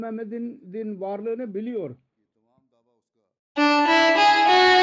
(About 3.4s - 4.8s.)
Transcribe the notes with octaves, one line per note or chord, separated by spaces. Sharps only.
D4
E4
G#4
F#4